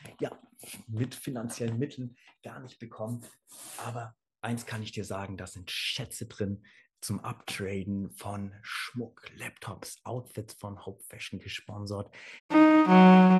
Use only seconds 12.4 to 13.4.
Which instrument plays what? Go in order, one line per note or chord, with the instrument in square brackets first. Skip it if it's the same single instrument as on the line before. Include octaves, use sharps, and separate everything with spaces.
[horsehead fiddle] D#4
F#3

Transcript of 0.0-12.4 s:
ja, mit finanziellen Mitteln gar nicht bekommen. Aber eins kann ich dir sagen, da sind Schätze drin, zum Uptraden von Schmuck, Laptops, Outfits von Hope Fashion gesponsert,